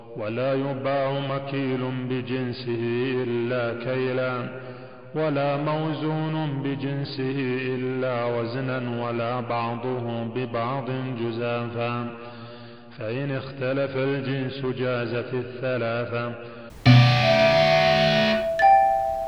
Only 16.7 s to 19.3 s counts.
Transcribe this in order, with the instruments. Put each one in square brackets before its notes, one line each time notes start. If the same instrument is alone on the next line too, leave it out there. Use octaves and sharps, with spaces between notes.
[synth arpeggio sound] B2 [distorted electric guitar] F#4 D5
[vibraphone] E5
[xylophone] G5 A6